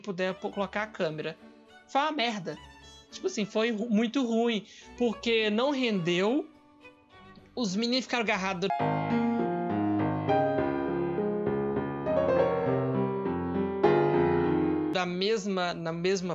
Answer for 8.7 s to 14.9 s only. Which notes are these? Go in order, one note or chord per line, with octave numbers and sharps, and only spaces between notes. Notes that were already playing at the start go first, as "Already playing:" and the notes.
Already playing: F5 G#5
G#1
A#3
F3
G#2
G#1
C#3 D#5 G5
C#2
F3
G#3
C#2
C#2
F2 D#5
C#5
C5
F1 A#4 C#5
C3
G3
F2
G3
G1 F4 G#4
F2
D#3